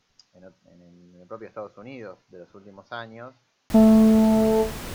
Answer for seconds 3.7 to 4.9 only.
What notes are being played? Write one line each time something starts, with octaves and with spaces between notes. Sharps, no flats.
A3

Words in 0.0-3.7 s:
en el propio Estados Unidos de los últimos años,